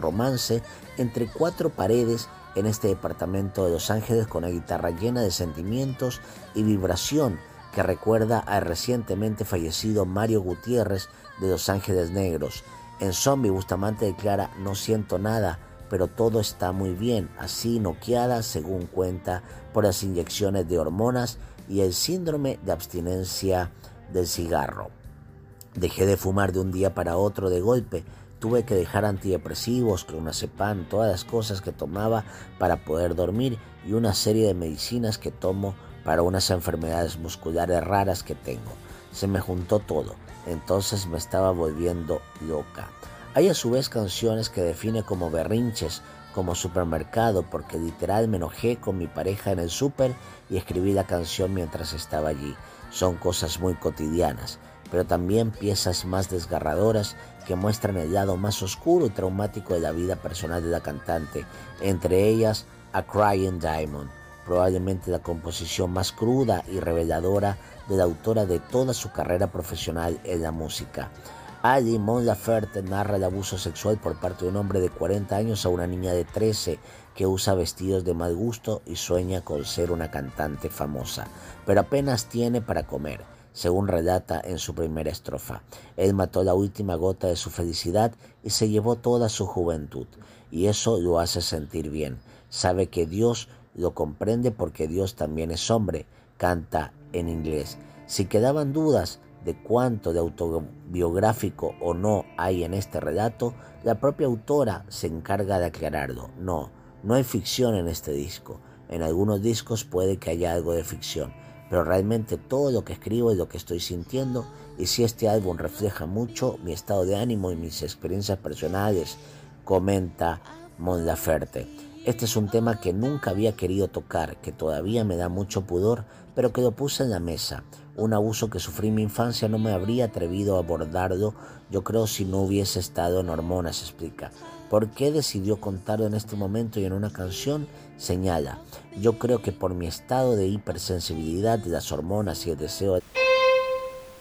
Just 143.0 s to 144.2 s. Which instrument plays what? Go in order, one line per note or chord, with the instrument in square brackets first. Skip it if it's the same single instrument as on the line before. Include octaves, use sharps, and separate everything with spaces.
[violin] C5